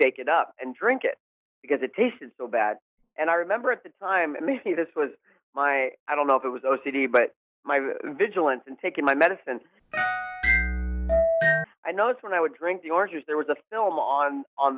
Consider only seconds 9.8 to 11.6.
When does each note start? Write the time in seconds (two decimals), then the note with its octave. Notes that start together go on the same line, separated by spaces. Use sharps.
9.94 D#5 F#5
10.43 B1 G6 B6 C7
11.09 E5
11.41 D#3 G6 A#6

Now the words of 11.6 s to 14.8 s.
I noticed when I would drink the orange juice, there was a film on on